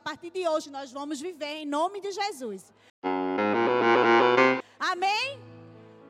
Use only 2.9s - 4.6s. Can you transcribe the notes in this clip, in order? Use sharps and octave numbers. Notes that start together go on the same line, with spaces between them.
F#2
G#2
A#2
B2
A#2
B2
A#2
B2
C3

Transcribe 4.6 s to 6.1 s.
Amém?